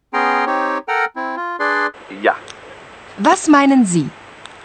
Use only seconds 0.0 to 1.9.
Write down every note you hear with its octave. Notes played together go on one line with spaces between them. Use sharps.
B3 C#4 G#4 G5 A#5 C6
C4 D#4 G4 C#5
A4 A#4 F#5 G5 A#5 F6
C4 E4
F4
D4 G#4 B4 D5 C6